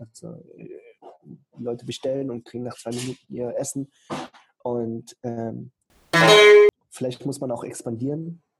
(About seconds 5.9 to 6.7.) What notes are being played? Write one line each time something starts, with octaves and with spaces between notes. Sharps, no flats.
E3
A2
G#3